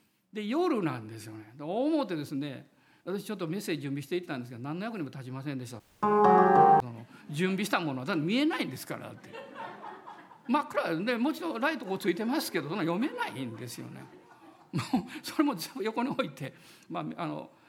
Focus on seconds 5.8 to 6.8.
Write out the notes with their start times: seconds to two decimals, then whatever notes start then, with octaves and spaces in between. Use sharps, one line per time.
6.03 G#3
6.24 F#3
6.38 G4
6.55 D#3